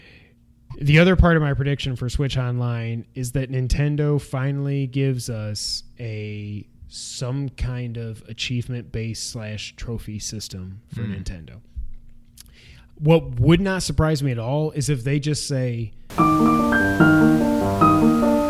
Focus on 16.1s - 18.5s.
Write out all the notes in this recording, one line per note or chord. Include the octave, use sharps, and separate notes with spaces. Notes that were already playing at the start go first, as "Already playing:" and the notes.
D#3 D6
A#3
D6
D4
G6
G2
D#3 F6
A#3
D4
G2
D#3 D#6
A#3
D4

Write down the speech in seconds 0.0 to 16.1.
The other part of my prediction for Switch Online is that Nintendo finally gives us a some kind of achievement based slash trophy system for Hmm. Nintendo. What would not surprise me at all is if they just say,